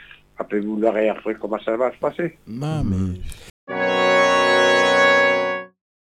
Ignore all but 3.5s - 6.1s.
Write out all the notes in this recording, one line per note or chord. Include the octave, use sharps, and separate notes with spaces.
F#2 B2 F#3 C4 B4 C#5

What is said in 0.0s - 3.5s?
après, vous verrez après comment ça va se passer. Non, mais.